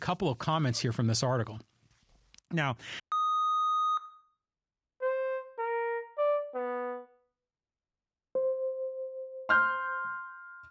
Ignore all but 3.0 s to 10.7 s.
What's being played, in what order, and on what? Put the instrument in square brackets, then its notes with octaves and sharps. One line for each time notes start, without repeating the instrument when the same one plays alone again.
[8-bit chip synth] D#6
[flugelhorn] C5
A#4
D5
B3
[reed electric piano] C5
[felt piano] C6 F6 G6